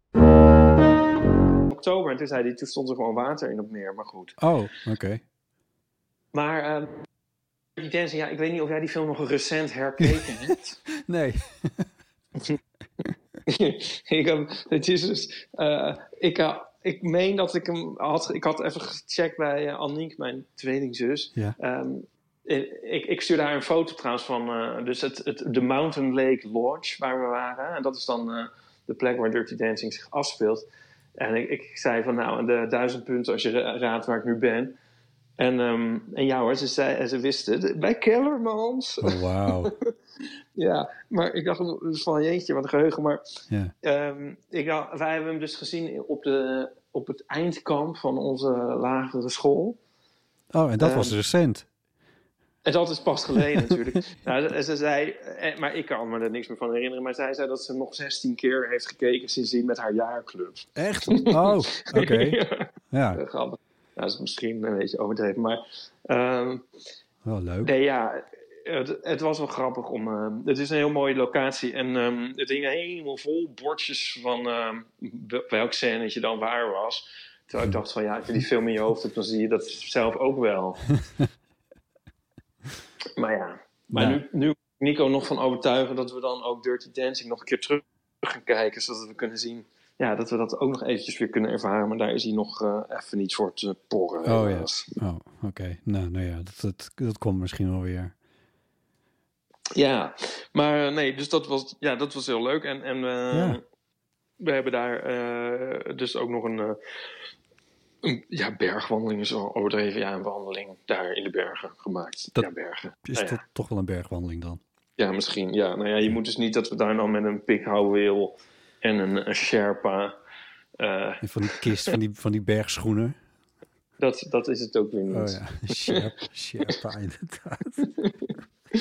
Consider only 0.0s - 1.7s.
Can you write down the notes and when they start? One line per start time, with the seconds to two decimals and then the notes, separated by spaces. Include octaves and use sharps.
0.16 D#2
0.79 D#4
1.20 F#1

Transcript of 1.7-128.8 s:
oktober. En toen zei hij, toen stond er gewoon water in het meer. Maar goed. Oh, oké. Maar ehm die ja, ik weet niet of jij die film nog recent herkeken hebt. Nee. ik, heb, het is dus, eh, ik, eh, ik meen dat ik hem had. Ik had even gecheckt bij uh, mijn tweelingzus. Ja. Ehm, ik, ik stuurde haar een foto trouwens van eh, dus het, het, de Mountain Lake Lodge waar we waren. En dat is dan eh, de plek waar Dirty Dancing zich afspeelt. En ik, ik zei van nou, de duizend punten als je ra- raadt waar ik nu ben. En, ehm, en ja hoor, ze, zei, ze wisten het. Bij Kellermans. Oh, wauw. ja, maar ik dacht van jeetje, wat een geheugen. Maar Ja. Ehm, ik, wij hebben hem dus gezien op, de, op het eindkamp van onze lagere school. Oh, en dat Ehm, was recent. En dat is pas geleden natuurlijk. nou, ze, ze zei, eh, maar ik kan me er niks meer van herinneren. Maar zij zei dat ze nog 16 keer heeft gekeken sindsdien met haar jaarclub. Echt? Oh, oké. ja, Ja, grappig. Nou, dat is misschien een beetje overdreven. Maar ehm, wel leuk. nee, ja, het, het was wel grappig om. ehm, het is een heel mooie locatie. En ehm, het hing helemaal vol bordjes van wel- welk scènetje dan waar was. Terwijl ik dacht van ja, als je die film in je hoofd hebt, dan zie je dat zelf ook wel. maar ja, maar Ja. nu, Nico nog van overtuigen dat we dan ook Dirty Dancing nog een keer terug gaan kijken. Zodat we kunnen zien, ja, dat we dat ook nog eventjes weer kunnen ervaren. Maar daar is hij nog eh, even niet voor te porren. Oh ja. Oh, oké. Nou, nou ja, dat, dat, dat komt misschien wel weer. Ja, maar eh, nee, dus dat was, ja, dat was heel leuk. En, en eh, Ja. we hebben daar eh, dus ook nog een, eh, een ja, bergwandeling is overdreven. Ja, een wandeling daar in de bergen gemaakt. Dat ja, bergen. Is Nou dat toch wel een bergwandeling dan? ja, misschien. Ja, nou ja, je moet dus niet dat we daar dan met een pikhouweel en een, een Sherpa. eh, En van die kist, van die, van die bergschoenen. dat, dat is het ook weer niet. Oh ja, Sherpa, Sherpa inderdaad.